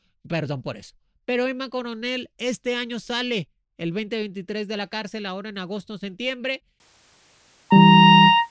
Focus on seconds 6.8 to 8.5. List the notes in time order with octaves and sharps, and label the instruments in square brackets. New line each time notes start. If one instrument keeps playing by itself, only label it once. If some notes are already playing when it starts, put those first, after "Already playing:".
[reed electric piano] E3 G3 [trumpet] A#5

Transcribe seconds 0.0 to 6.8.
Perdón por eso. Pero Emma Coronel este año sale el 2023 de la cárcel, ahora en agosto, septiembre,